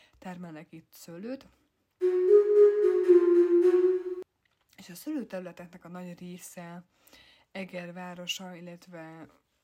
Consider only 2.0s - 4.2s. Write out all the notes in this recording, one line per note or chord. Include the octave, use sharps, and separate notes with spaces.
F#4
G#4
G#4
F#4
F#4
F4
F4
F#4